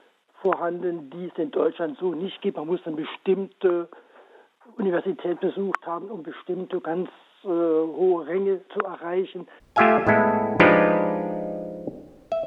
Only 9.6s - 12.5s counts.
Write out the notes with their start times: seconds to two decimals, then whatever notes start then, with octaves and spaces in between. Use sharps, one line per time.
9.76 A3 F4 G4 E5 F5 G#5
10.07 A2 G#3 B3 E4 A4
10.60 F3 G#3 D4 D#4 G4 B4
12.32 E5